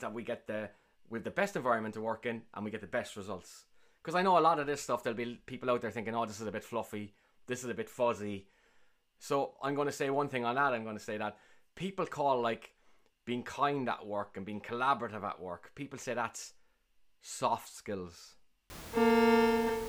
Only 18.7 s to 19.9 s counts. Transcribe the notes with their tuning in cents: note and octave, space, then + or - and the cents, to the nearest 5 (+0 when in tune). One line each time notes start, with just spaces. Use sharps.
A#3 +0 A4 +30